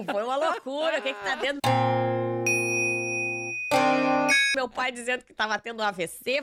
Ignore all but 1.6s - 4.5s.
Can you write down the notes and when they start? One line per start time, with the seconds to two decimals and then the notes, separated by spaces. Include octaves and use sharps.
1.64 A#2 C4
2.47 D#7
3.71 D#3 C4 D4
4.29 G#6 C#7 D#7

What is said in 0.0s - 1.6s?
Foi uma loucura. O que que tá dentro?